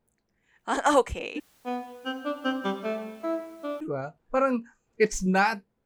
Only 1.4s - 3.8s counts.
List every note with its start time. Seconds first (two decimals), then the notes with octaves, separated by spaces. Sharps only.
1.66 B3
2.05 C4
2.25 D4
2.45 C4
2.65 G3
2.84 A3
3.24 E4
3.64 D4